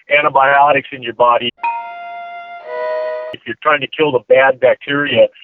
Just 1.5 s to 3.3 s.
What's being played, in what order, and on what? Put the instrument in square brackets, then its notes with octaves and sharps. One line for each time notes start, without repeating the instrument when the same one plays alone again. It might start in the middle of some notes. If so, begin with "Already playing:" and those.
[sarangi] F5 [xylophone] A#5 D#7
[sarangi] B4 [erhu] D#5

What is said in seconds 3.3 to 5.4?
If you're trying to kill the bad bacteria,